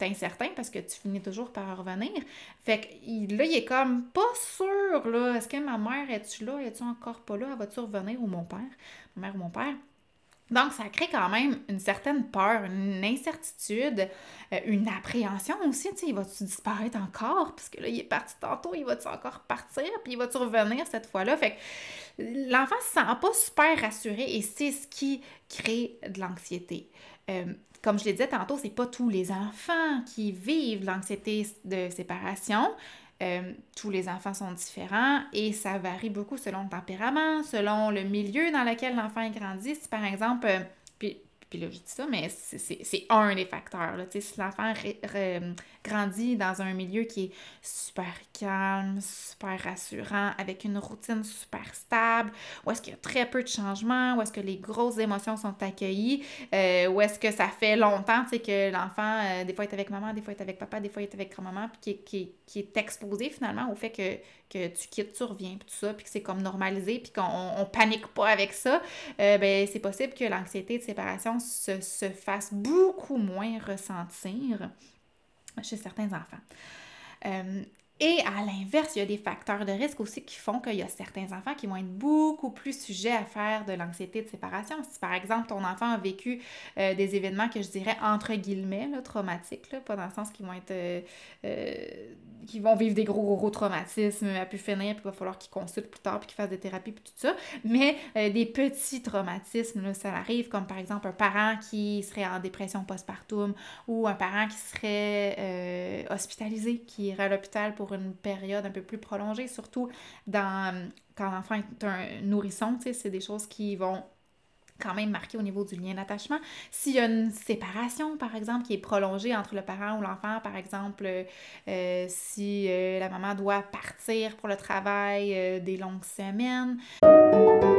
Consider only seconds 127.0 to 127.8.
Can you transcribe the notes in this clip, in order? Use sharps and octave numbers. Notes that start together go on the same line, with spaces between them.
D#4 F#4 D#5
F#4 A4
A5
G4 B4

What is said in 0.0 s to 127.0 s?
incertain parce que tu finis toujours par revenir. Fait que là, il est comme pas sûr, là. Est-ce que ma mère est-tu là? Est-tu encore pas là? Elle va-tu revenir? Ou mon père? Ma mère ou mon père? Donc, ça crée quand même une certaine peur, une incertitude, euh, une appréhension aussi. Tu sais, il va-tu disparaître encore? Parce que là, il est parti tantôt, il va-tu encore partir? Puis il va-tu revenir cette fois-là? Fait que l'enfant se sent pas super rassuré et c'est ce qui crée de l'anxiété. Euh, comme je l'ai dit tantôt, c'est pas tous les enfants qui vivent l'anxiété de séparation. Euh, tous les enfants sont différents et ça varie beaucoup selon le tempérament, selon le milieu dans lequel l'enfant grandit. Si par exemple, euh, puis là, je dis ça, mais c'est un des facteurs. Là. Si l'enfant grandit dans un milieu qui est super calme, super rassurant, avec une routine super stable, où est-ce qu'il y a très peu de changements, où est-ce que les grosses émotions sont accueillies, euh, où est-ce que ça fait longtemps que l'enfant, euh, des fois, est avec maman, des fois, est avec papa, des fois, est avec grand-maman, puis qui, qui, est exposé finalement au fait que, que tu quittes, tu reviens, puis tout ça, puis que c'est comme normalisé, puis qu'on on panique pas avec ça, euh, ben c'est possible que l'anxiété de séparation se, fasse beaucoup moins ressentir chez certains enfants. Euh, et à l'inverse, il y a des facteurs de risque aussi qui font qu'il y a certains enfants qui vont être beaucoup plus sujets à faire de l'anxiété de séparation. Si par exemple ton enfant a vécu euh, des événements que je dirais entre guillemets traumatiques, là, pas dans le sens qu'ils vont être euh, euh, qui vont vivre des gros gros, gros traumatismes à pu finir, puis il va falloir qu'ils consultent plus tard, puis qu'ils fassent des thérapies, puis tout ça. Mais des petits traumatismes, là, ça arrive, comme par exemple un parent qui serait en dépression postpartum ou un parent qui serait hospitalisé, qui irait à l'hôpital pour une période un peu plus prolongée, surtout dans, quand l'enfant est un nourrisson, c'est des choses qui vont quand même marqué au niveau du lien d'attachement. S'il y a une séparation, par exemple, qui est prolongée entre le parent ou l'enfant, par exemple, euh, si euh, la maman doit partir pour le travail euh, des longues semaines.